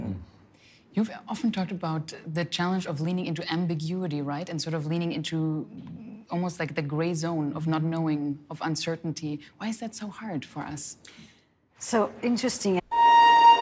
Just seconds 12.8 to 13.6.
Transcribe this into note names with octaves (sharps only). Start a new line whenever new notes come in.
A#5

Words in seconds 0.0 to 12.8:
Mm. You've often talked about the challenge of leaning into ambiguity, right? And sort of leaning into almost like the gray zone of not knowing, of uncertainty. Why is that so hard for us? So interesting.